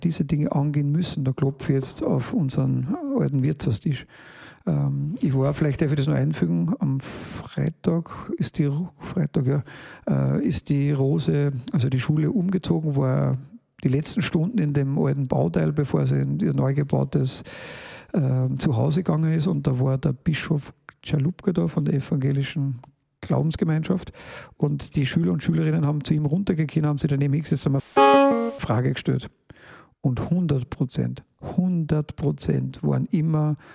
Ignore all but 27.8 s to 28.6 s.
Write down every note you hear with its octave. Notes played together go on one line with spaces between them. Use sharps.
C#4 G#4
C#4
A#3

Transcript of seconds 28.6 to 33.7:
Frage gestellt. Und 100 Prozent, 100 Prozent waren immer,